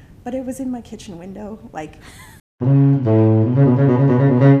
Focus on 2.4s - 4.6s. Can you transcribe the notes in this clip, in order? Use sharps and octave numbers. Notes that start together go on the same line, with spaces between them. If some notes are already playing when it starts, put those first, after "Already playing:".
B2
C#3
B2
A2
B2
C#3
B2
C#3
B2
C#3
B2
C#3
B2
C#3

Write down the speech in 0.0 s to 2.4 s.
but it was in my kitchen window, like